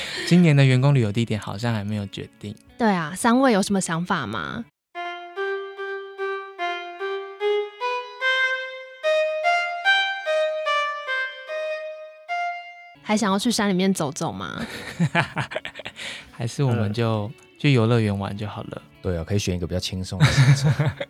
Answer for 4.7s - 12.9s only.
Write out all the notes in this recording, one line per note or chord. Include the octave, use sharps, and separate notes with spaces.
F4
G4
G4
G4
F4
G4
G#4
B4
C5
D#5
F5
G5
D#5
D5
C5
D#5
F5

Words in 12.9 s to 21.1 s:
还想要去山里面走走吗？还是我们就去游乐园玩就好了。对啊，可以选一个比较轻松的行程。